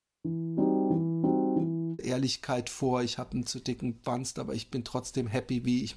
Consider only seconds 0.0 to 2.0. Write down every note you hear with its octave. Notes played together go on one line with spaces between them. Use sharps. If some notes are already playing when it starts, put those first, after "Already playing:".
E3
G3 C4 D#4 F#4
E3
G3 C4 D#4 F#4
E3